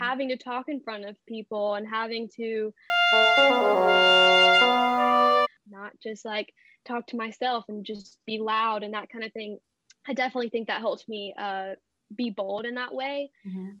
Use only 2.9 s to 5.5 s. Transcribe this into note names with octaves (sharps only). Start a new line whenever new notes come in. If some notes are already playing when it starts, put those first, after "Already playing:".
Already playing: F5
A3
C#4
B3
G#3
F#3
F5
B3
D5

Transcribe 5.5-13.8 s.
not just like talk to myself and just be loud and that kind of thing i definitely think that helped me uh, be bold in that way. Mm-hmm.